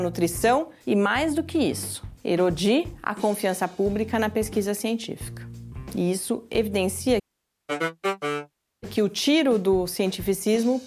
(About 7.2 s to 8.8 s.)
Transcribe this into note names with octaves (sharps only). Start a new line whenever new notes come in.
D3
E3
G3
D3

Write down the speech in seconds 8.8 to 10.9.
que o tiro do cientificismo